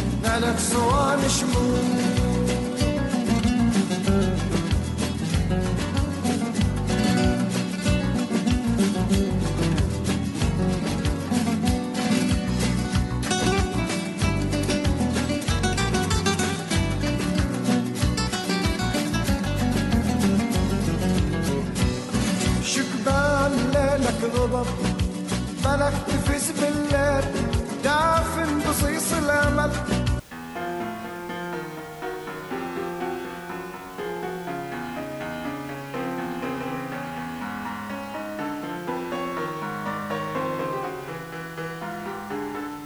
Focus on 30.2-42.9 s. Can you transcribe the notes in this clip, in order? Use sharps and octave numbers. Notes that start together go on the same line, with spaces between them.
E2
F3 F4
A2 F4
F3
F3
D#3
D#3
D#3 F#4
F#2
F2 G4
F3 G4
F2 F#4
F3
F#2
F#2
F3 G#4
F3 F#4
C#3 F4
E2
C#3 D#4
E2
C#3 D4
C#3 C#4
F3 C4
E2
C#3 C4
C4
E3
E2 C#4
E2
G#2
G#2
G#2 C#4
G#2 D#4
D3 A4
F3
F2 B4
F2 C#5
D#3
G#2
G#2 D5
D#3 C#5
F2 C5
C#3 C5
G4
C#3 F#4
E3
E3
E3
G#2 F4
G#2 G4
D3 G#4
D3 A4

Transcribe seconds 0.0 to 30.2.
نعلك صوان شموم الغضب بالك تفز بالليل دافن بصيص الأمل